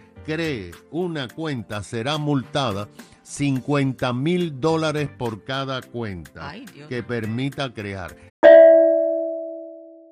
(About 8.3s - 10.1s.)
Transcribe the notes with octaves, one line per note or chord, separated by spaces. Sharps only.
E4 D5 E5